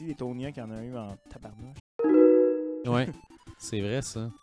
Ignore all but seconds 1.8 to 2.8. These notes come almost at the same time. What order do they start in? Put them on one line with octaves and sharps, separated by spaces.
A#4 D#4 F#4 B4